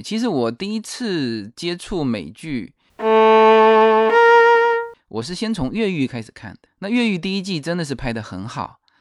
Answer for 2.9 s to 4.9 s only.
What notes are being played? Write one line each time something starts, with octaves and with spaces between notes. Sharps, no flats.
A3
A#4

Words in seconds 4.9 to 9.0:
我是先从越狱开始看的。那越狱第一季真的是拍得很好，